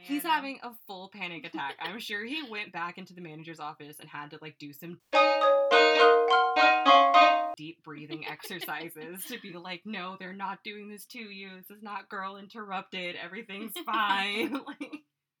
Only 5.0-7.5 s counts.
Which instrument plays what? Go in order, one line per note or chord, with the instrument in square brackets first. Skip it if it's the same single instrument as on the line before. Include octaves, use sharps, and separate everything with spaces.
[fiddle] D#4 [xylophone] C#5 G#5 D#6
[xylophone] C#5 G#5 D#6
[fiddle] D#4 [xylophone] A#4 F5 C6 D#6 F#6
[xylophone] A#4 F5 C6 D#6 F#6
F#5 C6 F6
[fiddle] D#4 [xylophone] F#5 C6 F6
[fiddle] C#4 [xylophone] F5 C6 D#6
[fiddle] D#4 [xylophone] F5 C6 D#6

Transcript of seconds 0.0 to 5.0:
He's having a full panic attack. I'm sure he went back into the manager's office and had to like do some